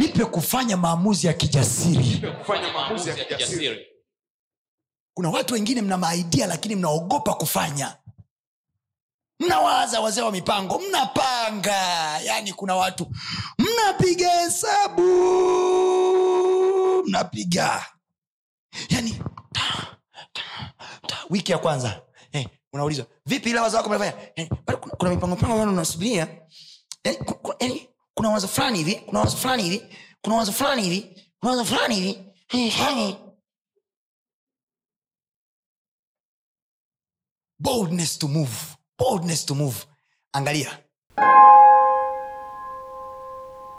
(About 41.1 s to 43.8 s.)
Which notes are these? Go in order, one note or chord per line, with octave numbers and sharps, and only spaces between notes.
C5 G#5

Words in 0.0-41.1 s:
nipe kufanya maamuzi ya kijasiri Nipe kufanya maamuzi ya kijasiri. kuna watu wengine mna maidia lakini mnaogopa kufanya mnawaza wazee wa mipango mnapanga yani kuna watu mnapiga hesabu mnapiga ta. Wiki ya kwanza. Eh, unaulizwa vipi ile wazo wako mnafanya eh, kuna, kuna mipango mipango ambayo ku- eh, kuna wazo fulani hivi kuna wazo fulani hivi kuna wazo fulani hivi kuna wazo fulani hivi. Eh, eh. boldness to move. Boldness to move. Angalia